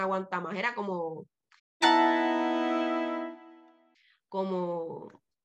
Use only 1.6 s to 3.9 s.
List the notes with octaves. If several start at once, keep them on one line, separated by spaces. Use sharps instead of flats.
B3 D#4 E4 F#5 A5 A#5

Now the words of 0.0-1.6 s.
aguanta más, era como,